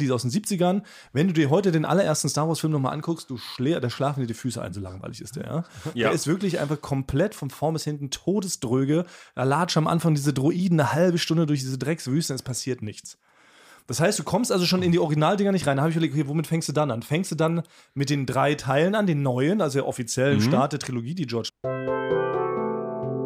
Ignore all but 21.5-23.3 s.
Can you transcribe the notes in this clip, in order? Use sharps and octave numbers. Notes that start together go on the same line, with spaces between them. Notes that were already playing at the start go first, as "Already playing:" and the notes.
C3 C5 E5
A4 C5
E3 G4 B4
F#4 A4
A3
C3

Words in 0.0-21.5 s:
Die ist aus den 70ern. Wenn du dir heute den allerersten Star Wars-Film nochmal anguckst, du schlä da schlafen dir die Füße ein, so langweilig ist der, ja. Ja. Der ist wirklich einfach komplett von vorn bis hinten todesdröge. Da latscht am Anfang diese Droiden eine halbe Stunde durch diese Dreckswüste es passiert nichts. Das heißt, du kommst also schon in die Originaldinger nicht rein. Da habe ich überlegt, okay, womit fängst du dann an? Fängst du dann mit den drei Teilen an, den neuen, also der offiziellen Start der Trilogie, die George